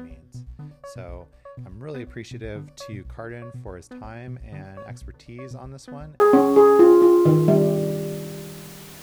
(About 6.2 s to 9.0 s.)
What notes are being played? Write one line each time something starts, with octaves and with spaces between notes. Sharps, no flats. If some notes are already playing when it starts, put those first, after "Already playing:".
Already playing: G#4
C#4
G#4
F4
F4
D#3
G3